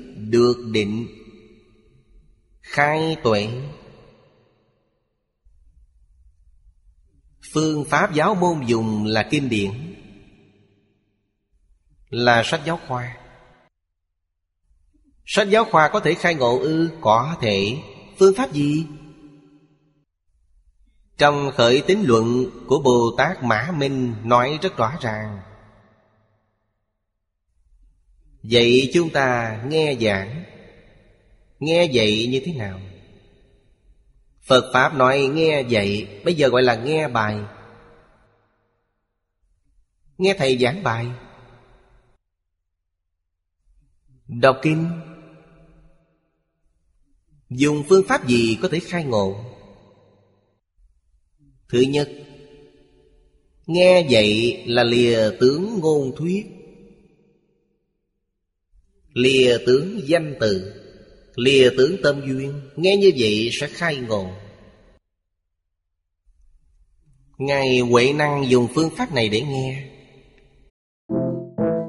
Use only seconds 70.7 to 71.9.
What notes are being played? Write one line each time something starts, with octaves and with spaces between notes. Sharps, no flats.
C3 F3 A3 E4
E3 A3 E4 B4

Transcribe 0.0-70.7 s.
được định. Khai tuệ. Phương pháp giáo môn dùng là kinh điển, Là sách giáo khoa. Sách giáo khoa có thể khai ngộ ư? Có thể. Phương pháp gì? Trong khởi tín luận của Bồ Tát Mã Minh nói rất rõ ràng. Vậy chúng ta nghe giảng. Nghe dạy như thế nào? Phật Pháp nói nghe dạy Bây giờ gọi là nghe bài. Nghe Thầy giảng bài. Đọc kinh. Dùng phương pháp gì có thể khai ngộ? Thứ nhất, Nghe vậy là lìa tướng ngôn thuyết. Lìa tướng danh từ, Lìa tướng tâm duyên, Nghe như vậy sẽ khai ngộ. Ngài Huệ Năng dùng phương pháp này để nghe.